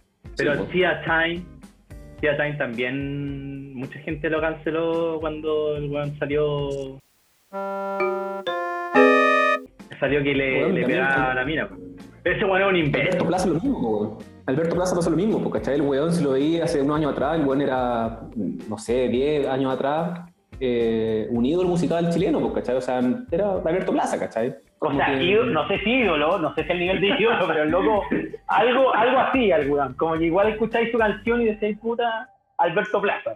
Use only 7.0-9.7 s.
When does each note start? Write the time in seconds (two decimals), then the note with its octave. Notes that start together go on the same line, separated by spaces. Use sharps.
7.53 G3
8.00 F#4
8.47 F4 C5
8.95 C4 G#4 B4 D5 D#5 D#6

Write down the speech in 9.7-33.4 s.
salió que le, le pegaba a la mina. Ese weón es un Alberto imbécil. Plaza lo mismo, weón. Alberto Plaza pasó lo mismo, porque ¿cachai? El weón, si lo veía hace unos años atrás, el weón era, no sé, 10 años atrás, eh, un ídolo musical chileno, ¿cachai? O sea, era Alberto Plaza, ¿cachai? O Como sea, que- ídolo- no sé si ídolo, no sé si el nivel de ídolo, pero el loco, algo, algo así, al weón. Como que igual escucháis su canción y decís, puta, Alberto Plaza.